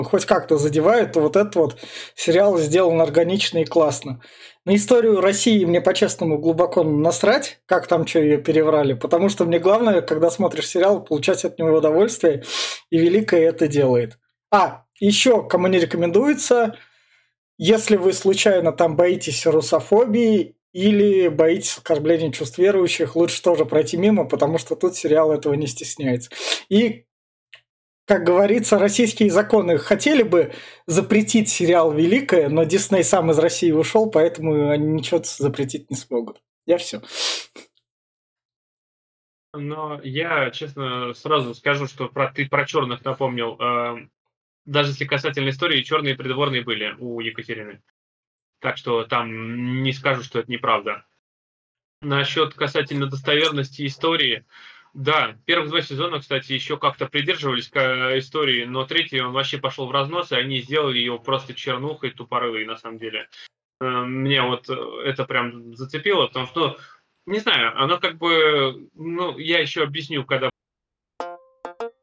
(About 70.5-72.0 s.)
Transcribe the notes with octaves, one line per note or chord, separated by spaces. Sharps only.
F3
F3
A#3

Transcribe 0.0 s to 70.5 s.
хоть как-то задевают, то вот этот вот сериал сделан органично и классно. На историю России мне по-честному глубоко насрать, как там что ее переврали, потому что мне главное, когда смотришь сериал, получать от него удовольствие, и Великое это делает. А, еще кому не рекомендуется– если вы случайно там боитесь русофобии или боитесь оскорбления чувств верующих, лучше тоже пройти мимо, потому что тут сериал этого не стесняется. И как говорится, российские законы хотели бы запретить сериал «Великое», но Дисней сам из России ушел, поэтому они ничего запретить не смогут. Я все. Но я, честно, сразу скажу, что про, ты про черных напомнил. Эм, даже если касательно истории, черные придворные были у Екатерины. Так что там не скажу, что это неправда. Насчет касательно достоверности истории, да, первых два сезона, кстати, еще как-то придерживались к э, истории, но третий он вообще пошел в разнос, и они сделали его просто чернухой тупорылой, на самом деле. Э, мне вот это прям зацепило, потому что не знаю, оно как бы, ну, я еще объясню, когда